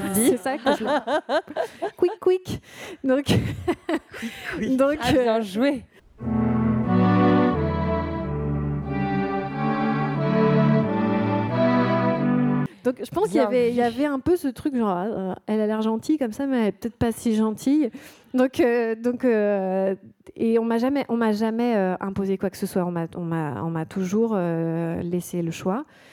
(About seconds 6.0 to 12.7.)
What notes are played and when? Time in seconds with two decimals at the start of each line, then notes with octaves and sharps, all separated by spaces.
6.21 E2 B2 A3
6.87 A2 F#3 B3 D4 F#4
7.54 E2 D3 F#3 A3 E4
8.19 D2 D3 G3
8.86 C#3 G3 D4 G4
9.52 D3 A3 C#4 G4
10.18 D3 F#3 A3 E4
10.85 A2 G3 D4
11.50 B2 G3 B3 E4
12.17 D3 G3 B3